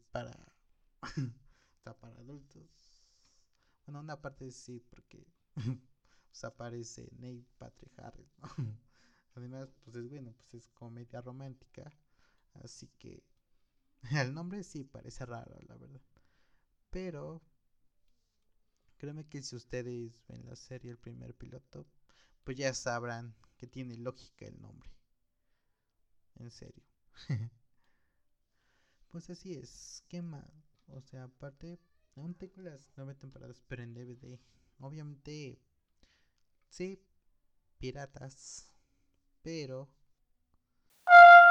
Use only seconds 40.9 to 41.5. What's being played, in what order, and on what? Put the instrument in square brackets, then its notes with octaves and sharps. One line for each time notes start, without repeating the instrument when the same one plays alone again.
[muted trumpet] F5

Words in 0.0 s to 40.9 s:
para... está para adultos. Bueno, una parte sí, porque pues aparece Nate Patrick Harris, Además, pues es bueno, pues es comedia romántica. Así que El nombre sí parece raro, la verdad. Pero créeme que si ustedes ven la serie El primer piloto, pues ya sabrán que tiene lógica el nombre. En serio. pues así es. ¿Qué más? O sea, aparte, aún tengo las nueve temporadas, pero en DVD. Obviamente, sí, piratas. Pero,